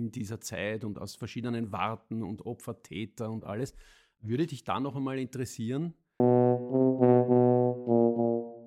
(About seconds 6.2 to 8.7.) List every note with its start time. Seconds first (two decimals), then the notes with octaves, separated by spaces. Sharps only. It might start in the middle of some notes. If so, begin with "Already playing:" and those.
Already playing: B2
6.71 C3
7.00 B2
7.29 B2
7.87 A#2
8.17 A#2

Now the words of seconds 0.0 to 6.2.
in dieser Zeit und aus verschiedenen Warten und Opfer, Täter und alles, würde dich da noch einmal interessieren,